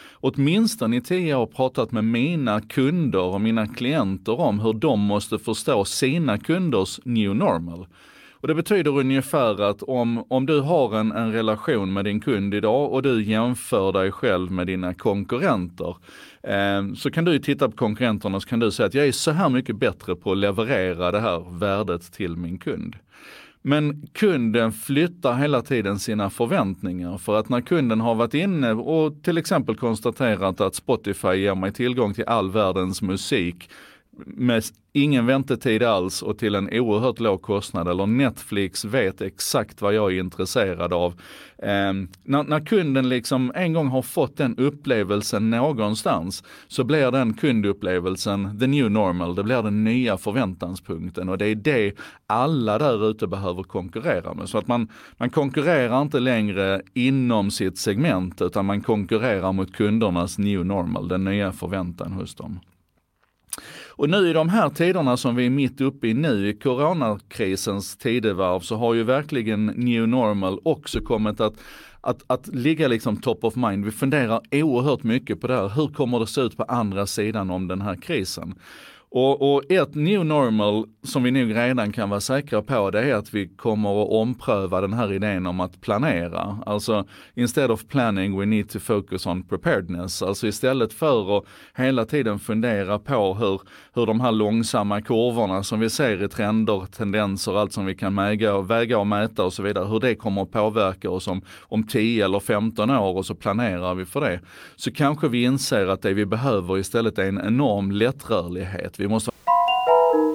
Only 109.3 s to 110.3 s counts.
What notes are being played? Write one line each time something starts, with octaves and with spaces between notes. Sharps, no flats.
F5 B5 C6
F#5 F7
B4 E5 G#5 A#5 B5
D#4 A#4